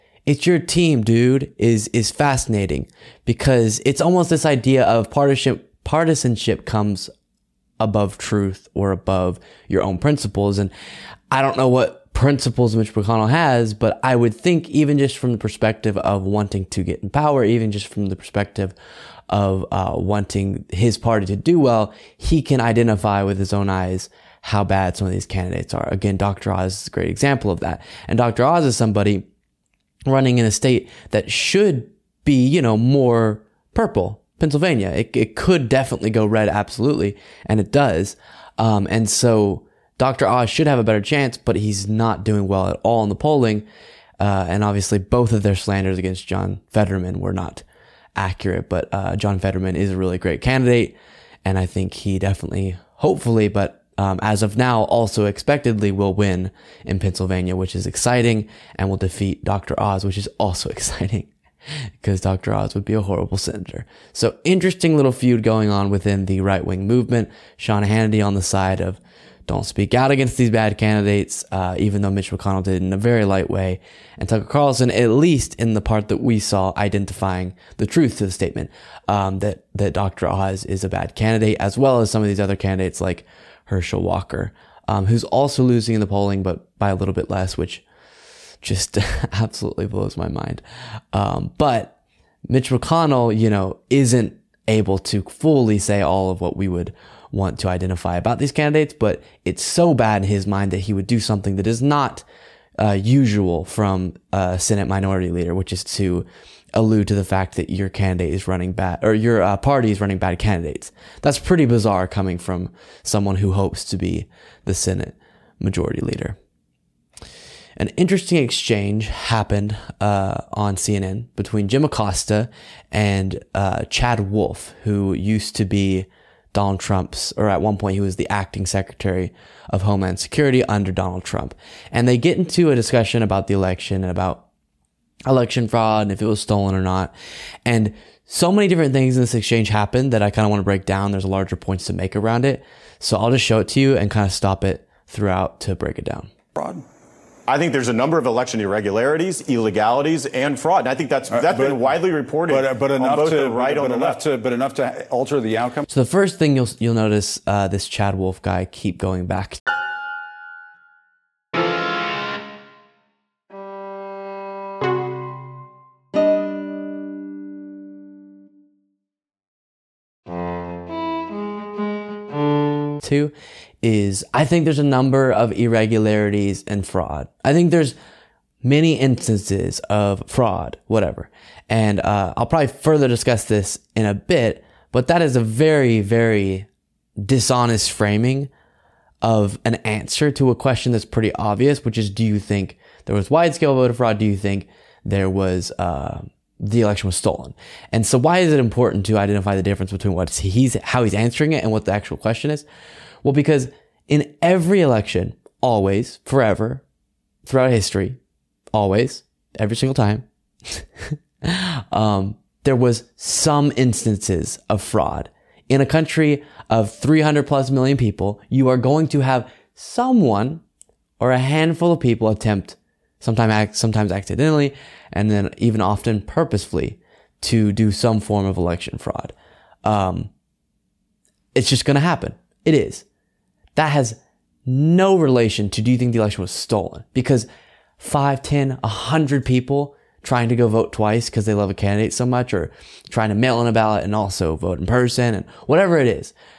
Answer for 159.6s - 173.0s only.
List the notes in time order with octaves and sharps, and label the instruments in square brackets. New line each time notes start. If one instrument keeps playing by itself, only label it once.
[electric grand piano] G#5 F6 F#6 A6
[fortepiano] E3 F3 A4 [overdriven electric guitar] G#3 F5
[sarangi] G3
[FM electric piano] C3 C6 [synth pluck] F#4 G#4
[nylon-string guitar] G3 D4 D#5
[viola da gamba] F2
E4
G#3
G#3
D3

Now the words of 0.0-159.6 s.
"It's your team, dude," is is fascinating because it's almost this idea of partisanship. Partisanship comes above truth or above your own principles. And I don't know what principles Mitch McConnell has, but I would think even just from the perspective of wanting to get in power, even just from the perspective of uh, wanting his party to do well, he can identify with his own eyes how bad some of these candidates are. Again, Dr. Oz is a great example of that. And Dr. Oz is somebody running in a state that should be, you know, more purple Pennsylvania. It, it could definitely go red, absolutely, and it does. Um, and so Dr. Oz should have a better chance, but he's not doing well at all in the polling. Uh, and obviously, both of their slanders against John Fetterman were not accurate. But uh, John Fetterman is a really great candidate, and I think he definitely, hopefully, but um, as of now, also expectedly will win in Pennsylvania, which is exciting, and will defeat Dr. Oz, which is also exciting because Dr. Oz would be a horrible senator. So interesting little feud going on within the right wing movement. Sean Hannity on the side of don't speak out against these bad candidates, uh, even though Mitch McConnell did in a very light way. And Tucker Carlson, at least in the part that we saw, identifying the truth to the statement um, that that Dr. Oz is a bad candidate, as well as some of these other candidates like Herschel Walker, um, who's also losing in the polling, but by a little bit less, which just absolutely blows my mind. Um, but Mitch McConnell, you know, isn't able to fully say all of what we would want to identify about these candidates, but it's so bad in his mind that he would do something that is not uh, usual from a Senate minority leader, which is to allude to the fact that your candidate is running bad or your uh, party is running bad candidates. That's pretty bizarre coming from someone who hopes to be the Senate majority leader an interesting exchange happened uh, on CNN between Jim Acosta and uh, Chad Wolf, who used to be Donald Trump's, or at one point he was the acting secretary of Homeland Security under Donald Trump. And they get into a discussion about the election and about election fraud and if it was stolen or not. And so many different things in this exchange happened that I kind of want to break down. There's larger points to make around it. So I'll just show it to you and kind of stop it throughout to break it down. Fraud. I think there's a number of election irregularities, illegalities, and fraud. And I think that's uh, that's uh, but, been widely reported. But, but enough to right but, but enough left. to but enough to alter the outcome. So the first thing you'll you'll notice uh, this Chad Wolf guy keep going back